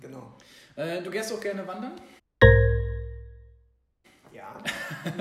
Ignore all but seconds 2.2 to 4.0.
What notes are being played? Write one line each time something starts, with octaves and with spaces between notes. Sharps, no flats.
B1 G#2 A#4 C5 G#6 A#6